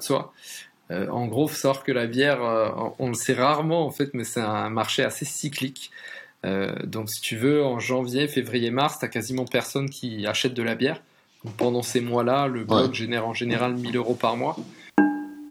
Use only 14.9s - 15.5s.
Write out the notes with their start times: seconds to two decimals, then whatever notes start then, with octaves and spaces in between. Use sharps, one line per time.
14.98 D4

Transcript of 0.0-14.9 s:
soi. Euh, en gros, faut savoir que la bière, euh, on le sait rarement en fait, mais c'est un marché assez cyclique. Donc si tu veux, en janvier, février, mars, t'as quasiment personne qui achète de la bière. Donc, pendant ces mois-là, le blog Ouais. génère en général 1000 euros par mois.